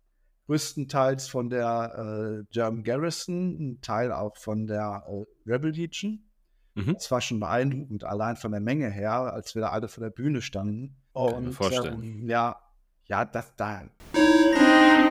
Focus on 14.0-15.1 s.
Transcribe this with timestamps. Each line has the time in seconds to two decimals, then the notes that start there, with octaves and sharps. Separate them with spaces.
14.14 D#4 E4 C#5
14.53 C4 D4 D#4 A#6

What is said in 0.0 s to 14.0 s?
größtenteils von der äh, German Garrison, ein Teil auch von der äh, Rebel Legion. Mhm. Das war schon beeindruckend, allein von der Menge her, als wir da alle vor der Bühne standen. Kann ich mir Und vorstellen. ähm, ja, ja, das da,